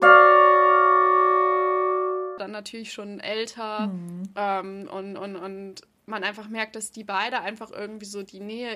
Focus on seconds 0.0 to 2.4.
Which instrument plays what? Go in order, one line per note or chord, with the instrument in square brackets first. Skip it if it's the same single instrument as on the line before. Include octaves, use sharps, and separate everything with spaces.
[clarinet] F#4 [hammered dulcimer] C#5 D5 F5